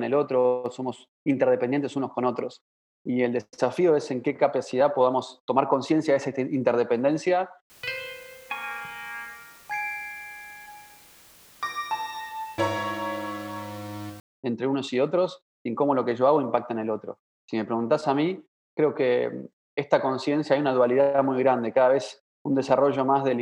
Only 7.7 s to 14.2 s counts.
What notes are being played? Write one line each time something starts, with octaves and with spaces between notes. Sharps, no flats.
B4 C5
A#3 G#5 C#6
G#5 G#6 C7 D7
D6 A#6
A5
G#2 E4 C#5 A#5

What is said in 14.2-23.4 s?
entre unos y otros y en cómo lo que yo hago impacta en el otro. Si me preguntas a mí, creo que esta conciencia hay una dualidad muy grande, cada vez un desarrollo más del